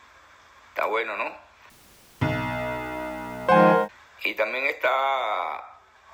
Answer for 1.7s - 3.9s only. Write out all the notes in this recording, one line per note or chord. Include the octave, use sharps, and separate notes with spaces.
B1
D#3 F3 G#3 A#4 C5 F#5 G#5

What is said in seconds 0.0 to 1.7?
Está bueno, ¿no?